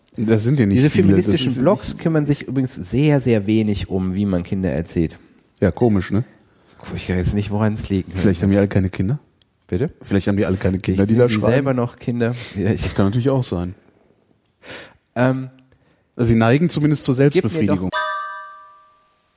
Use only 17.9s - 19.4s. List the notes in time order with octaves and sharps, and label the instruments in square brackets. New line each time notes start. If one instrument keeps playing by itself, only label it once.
[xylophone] D#5 B5 D6 D#6 G6 A6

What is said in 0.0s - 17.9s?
Das sind ja nicht Diese viele. feministischen ist- Blogs kümmern sich übrigens sehr, sehr wenig um, wie man Kinder erzählt. Ja, komisch, ne? Ich weiß nicht, woran es liegt. Vielleicht haben die alle keine Kinder. Bitte? Vielleicht haben die alle keine Kinder, Vielleicht die sind da die schreiben. selber noch Kinder. Ich, Das kann natürlich auch sein. ähm, Also sie neigen zumindest zur gib mir doch Selbstbefriedigung.